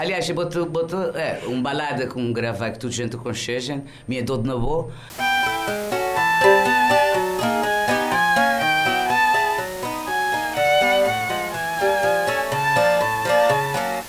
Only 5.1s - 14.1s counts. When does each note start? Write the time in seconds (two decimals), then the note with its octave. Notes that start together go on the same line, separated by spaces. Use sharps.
5.19 B3 G5
5.43 E4 A4
5.67 G#3
5.92 C#4 F#4 A4
6.16 E3 A5
6.41 G3 C4
6.65 B3
6.90 D4 G4
7.14 F#3
7.39 A#3 D#4 G#4
7.63 G#3 G#5
7.88 B3 D#4 G4
8.11 F3 G#5
8.36 A#3 C#4
8.61 D#3 G5
8.85 F#3 B3 E4
9.10 B3 A5
9.34 E4 G#4
9.58 F#3
9.83 B3 D#4
10.07 F#3 G#5
10.32 A#3 D#4
10.56 D3 F#5
10.81 G3 B3 D4
11.05 A2 F#5
11.30 F3 G#3
11.54 E3 G#5
11.79 G3 A#3
12.03 F3
12.27 A3 C#4
12.52 C#3 A5
12.76 F3 A#3 D4
13.00 A2 A5
13.25 F3 A#3 D4
13.49 C#3
13.74 F#3 A#3 C#4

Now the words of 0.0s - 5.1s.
Aliás, eu boto, boto é, um balada com um gravar que tudo gente concheja, minha dor de na boa,